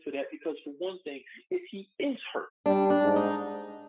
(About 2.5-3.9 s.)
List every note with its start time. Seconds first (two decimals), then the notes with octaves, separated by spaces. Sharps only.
2.66 G3 D4
2.90 D4
3.03 G#2
3.16 D#4